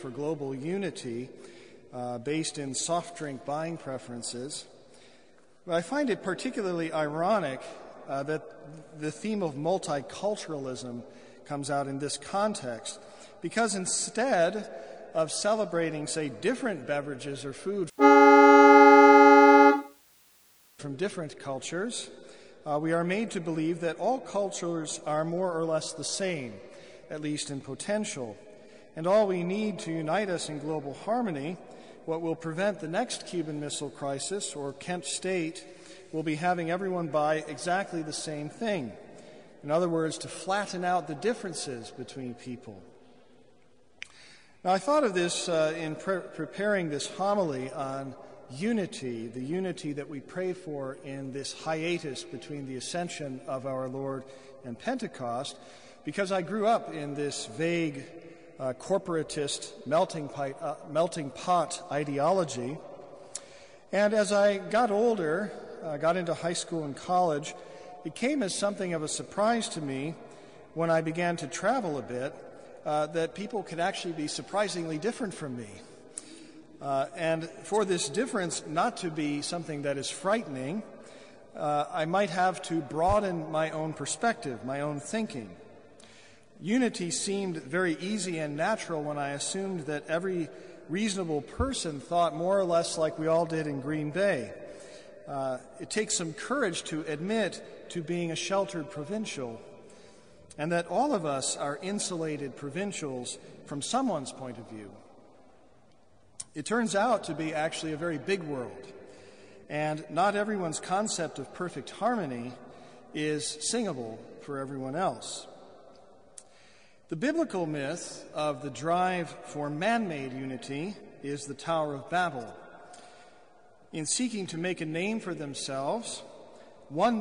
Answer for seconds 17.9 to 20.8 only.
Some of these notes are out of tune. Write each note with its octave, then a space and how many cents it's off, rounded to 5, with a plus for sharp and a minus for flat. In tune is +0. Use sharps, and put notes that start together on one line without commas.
C#4 +35 G#4 +0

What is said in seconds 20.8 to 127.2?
from different cultures, uh, we are made to believe that all cultures are more or less the same, at least in potential and all we need to unite us in global harmony, what will prevent the next Cuban Missile Crisis or Kent State, will be having everyone buy exactly the same thing. In other words, to flatten out the differences between people. Now, I thought of this uh, in pre- preparing this homily on unity, the unity that we pray for in this hiatus between the ascension of our Lord and Pentecost, because I grew up in this vague uh, corporatist melting pot, uh, melting pot ideology. And as I got older, uh, got into high school and college, it came as something of a surprise to me when I began to travel a bit uh, that people could actually be surprisingly different from me. Uh, and for this difference not to be something that is frightening, uh, I might have to broaden my own perspective, my own thinking. Unity seemed very easy and natural when I assumed that every reasonable person thought more or less like we all did in Green Bay. Uh, it takes some courage to admit to being a sheltered provincial, and that all of us are insulated provincials from someone's point of view. It turns out to be actually a very big world, and not everyone's concept of perfect harmony is singable for everyone else. The biblical myth of the drive for man made unity is the Tower of Babel. In seeking to make a name for themselves, one